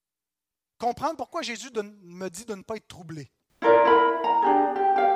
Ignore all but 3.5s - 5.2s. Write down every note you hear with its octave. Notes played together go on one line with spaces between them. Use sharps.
E4 F4 A#4 D5
E4 A#4 B5
A#5
D4 G4 G#4
G4
G4 F5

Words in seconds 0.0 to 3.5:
comprendre pourquoi Jésus me dit de ne pas être troublé.